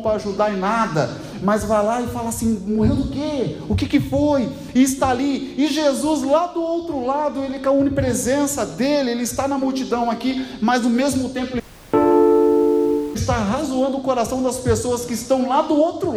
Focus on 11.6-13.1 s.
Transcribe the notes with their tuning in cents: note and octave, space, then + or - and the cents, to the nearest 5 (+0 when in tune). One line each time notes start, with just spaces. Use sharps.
D4 +0 F4 +0 A4 +0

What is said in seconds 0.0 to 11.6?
para ajudar em nada, mas vai lá e fala assim: morreu do quê? O que, que foi? E está ali, e Jesus lá do outro lado, ele com a onipresença dele, ele está na multidão aqui, mas ao mesmo tempo ele